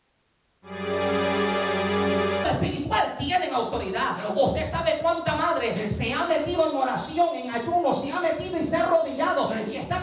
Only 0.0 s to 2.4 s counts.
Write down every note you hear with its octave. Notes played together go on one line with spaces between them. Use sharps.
F#2 G3 G#4 D5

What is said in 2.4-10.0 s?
espiritual tienen autoridad. Usted sabe cuánta madre se ha metido en oración, en ayuno, se ha metido y se ha arrodillado y está